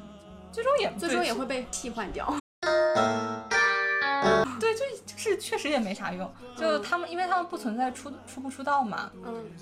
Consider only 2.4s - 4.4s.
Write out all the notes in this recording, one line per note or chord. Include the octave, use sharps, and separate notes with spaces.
D#4 F4
A2 A#3 E5
G4 A#4 D5 G5
C#4
D2 G3 A3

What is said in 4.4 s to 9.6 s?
对，就就是确实也没啥用。就他们，因为他们不存在出出不出道嘛，嗯